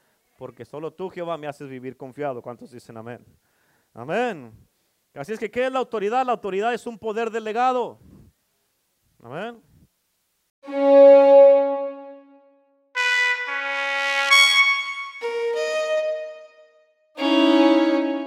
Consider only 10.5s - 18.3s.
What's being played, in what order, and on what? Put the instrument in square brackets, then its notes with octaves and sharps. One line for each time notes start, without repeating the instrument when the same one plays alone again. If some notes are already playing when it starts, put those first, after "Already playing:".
[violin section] C#4
[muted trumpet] B4
C#4
C#6
[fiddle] A#4
D#5
[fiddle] C#4 [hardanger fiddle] D#4 E4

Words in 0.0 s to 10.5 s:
Porque solo tú, Jehová, me haces vivir confiado. ¿Cuántos dicen amén? Amén. Así es que, ¿qué es la autoridad? La autoridad es un poder delegado. Amén.